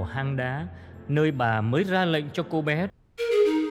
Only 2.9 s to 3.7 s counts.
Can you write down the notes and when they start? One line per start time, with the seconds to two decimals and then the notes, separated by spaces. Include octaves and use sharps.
3.18 A#4
3.31 G#4
3.45 D#4